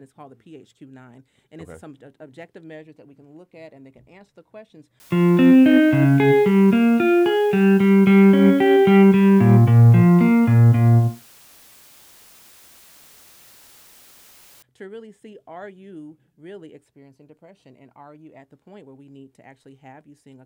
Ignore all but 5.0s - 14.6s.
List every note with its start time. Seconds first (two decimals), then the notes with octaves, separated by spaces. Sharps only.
5.12 F3
5.39 C4
5.66 D#4
5.93 C#3
6.20 G#4
6.46 G3
6.73 A#3
7.00 F4
7.26 G#4
7.53 G3
7.80 G3
8.07 G3
8.33 C#4
8.60 G4
8.87 G3
9.14 G3
9.40 A#2
9.68 A#2
9.94 F3
10.21 A#3
10.47 A#2
10.74 A#2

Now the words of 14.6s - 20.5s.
to really see are you really experiencing depression? And are you at the point where we need to actually have you seeing a